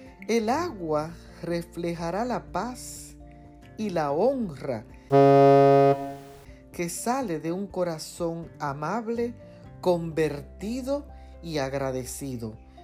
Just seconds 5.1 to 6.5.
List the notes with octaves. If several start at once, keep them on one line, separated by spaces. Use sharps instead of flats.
C#3